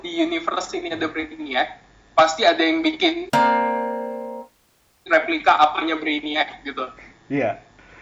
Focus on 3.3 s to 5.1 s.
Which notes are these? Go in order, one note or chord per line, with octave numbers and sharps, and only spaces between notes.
A#3 C4 D5